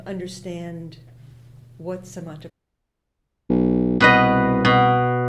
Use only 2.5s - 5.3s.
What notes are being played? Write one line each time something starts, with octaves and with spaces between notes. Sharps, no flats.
B1
C2 B2 B4 D#5
B2